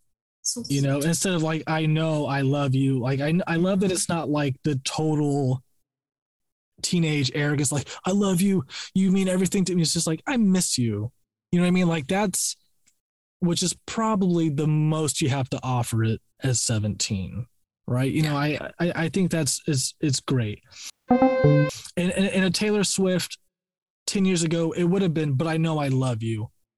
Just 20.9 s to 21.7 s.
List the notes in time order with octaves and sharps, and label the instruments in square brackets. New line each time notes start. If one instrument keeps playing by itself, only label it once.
[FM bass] B3 [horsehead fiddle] C5
[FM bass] C4
D3